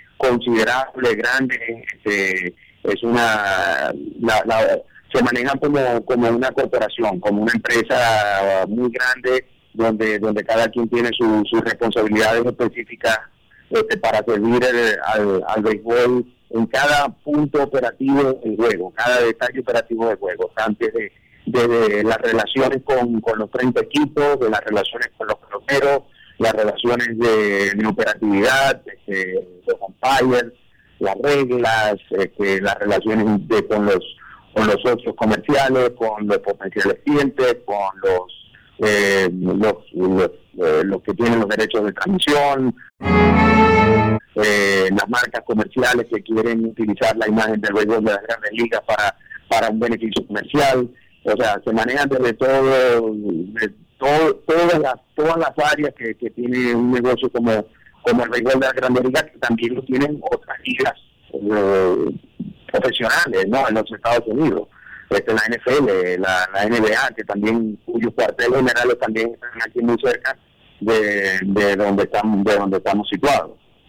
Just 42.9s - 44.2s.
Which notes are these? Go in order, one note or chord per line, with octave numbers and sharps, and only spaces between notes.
E2 C#3 F#3 A3 G#4
A4
A2 G#3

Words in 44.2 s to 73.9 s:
eh, las marcas comerciales que quieren utilizar la imagen del béisbol de las grandes ligas para, para un beneficio comercial. O sea, se manejan desde todo, de todo, todas las todas las áreas que, que tiene un negocio como, como el béisbol de las grandes ligas, que también lo tienen otras ligas eh, profesionales ¿no? en los Estados Unidos. Este, la NFL, la, la NBA, que también, cuyos cuarteles generales también están aquí muy cerca de, de donde estamos, de donde estamos situados.